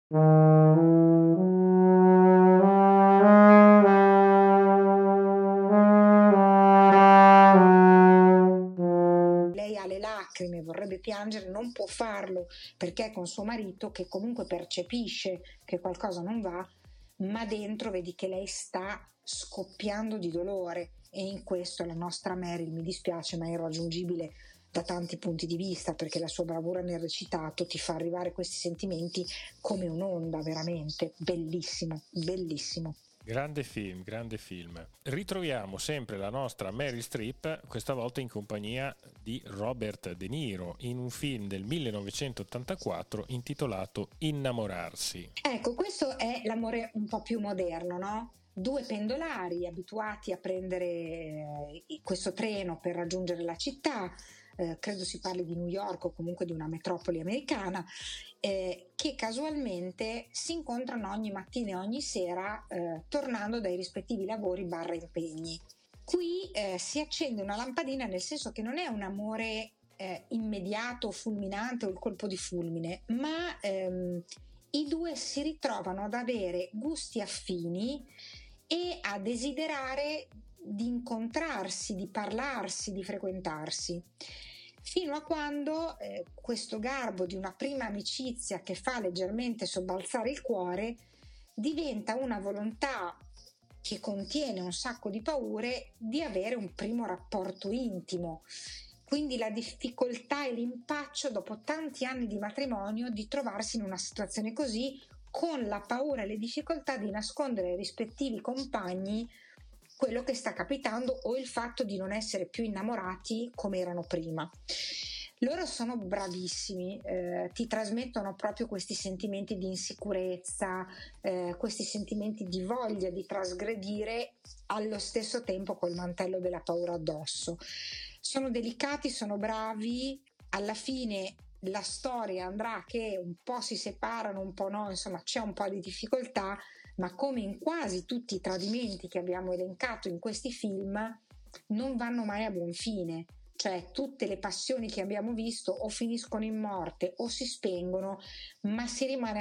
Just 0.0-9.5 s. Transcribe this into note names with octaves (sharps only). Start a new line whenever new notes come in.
D#3
E3
F#3
G3
G#3
G3
G#3
G3
G3
F#3
F3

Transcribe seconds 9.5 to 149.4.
lei ha le lacrime, vorrebbe piangere, non può farlo perché è con suo marito che comunque percepisce che qualcosa non va, ma dentro vedi che lei sta scoppiando di dolore e in questo la nostra Meryl mi dispiace ma è irraggiungibile da tanti punti di vista perché la sua bravura nel recitato ti fa arrivare questi sentimenti come un'onda veramente bellissimo, bellissimo. Grande film, grande film. Ritroviamo sempre la nostra Mary Streep, questa volta in compagnia di Robert De Niro, in un film del 1984 intitolato Innamorarsi. Ecco, questo è l'amore un po' più moderno, no? Due pendolari abituati a prendere eh, questo treno per raggiungere la città, eh, credo si parli di New York o comunque di una metropoli americana, eh, che casualmente si incontrano ogni mattina e ogni sera eh, tornando dai rispettivi lavori barra impegni. Qui eh, si accende una lampadina nel senso che non è un amore eh, immediato, fulminante o il colpo di fulmine, ma ehm, i due si ritrovano ad avere gusti affini e a desiderare di incontrarsi, di parlarsi, di frequentarsi fino a quando eh, questo garbo di una prima amicizia che fa leggermente sobbalzare il cuore diventa una volontà che contiene un sacco di paure di avere un primo rapporto intimo. Quindi la difficoltà e l'impaccio dopo tanti anni di matrimonio di trovarsi in una situazione così con la paura e le difficoltà di nascondere ai rispettivi compagni quello che sta capitando o il fatto di non essere più innamorati come erano prima. Loro sono bravissimi, eh, ti trasmettono proprio questi sentimenti di insicurezza, eh, questi sentimenti di voglia di trasgredire allo stesso tempo col mantello della paura addosso. Sono delicati, sono bravi, alla fine la storia andrà che un po' si separano, un po' no, insomma c'è un po' di difficoltà, ma come in quasi tutti i tradimenti che abbiamo elencato in questi film, non vanno mai a buon fine. Cioè tutte le passioni che abbiamo visto o finiscono in morte o si spengono, ma si rimane